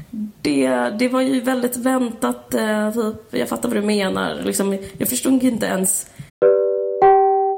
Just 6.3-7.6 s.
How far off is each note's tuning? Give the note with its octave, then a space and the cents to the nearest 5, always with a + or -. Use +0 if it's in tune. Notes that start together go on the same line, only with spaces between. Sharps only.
G4 +0 B4 -5 D5 +0
G4 +0 G5 -30